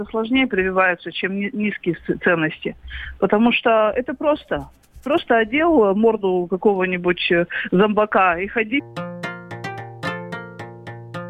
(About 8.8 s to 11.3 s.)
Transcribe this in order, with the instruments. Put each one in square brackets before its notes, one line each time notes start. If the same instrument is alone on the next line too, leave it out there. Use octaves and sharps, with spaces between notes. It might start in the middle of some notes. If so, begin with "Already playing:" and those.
Already playing: [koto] A#2
F3
A#3 F4
A#2
G4
A#2
F3 F4 A4
A#3
A#2
A#2
F3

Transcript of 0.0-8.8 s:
сложнее прививаются, чем низкие ценности. Потому что это просто. Просто одел морду какого-нибудь э, зомбака и ходи